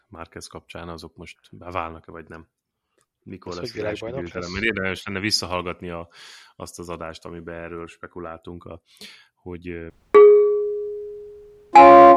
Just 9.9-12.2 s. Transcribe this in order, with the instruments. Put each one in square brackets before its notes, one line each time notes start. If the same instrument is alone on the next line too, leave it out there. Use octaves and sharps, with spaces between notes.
[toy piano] G#4
[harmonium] C#4 F4 [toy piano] G#5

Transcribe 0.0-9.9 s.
Márkez kapcsán, azok most beválnak-e, vagy nem? Mikor lesz az első győzelem? Mert érdemes lenne visszahallgatni a, azt az adást, amiben erről spekuláltunk, a, hogy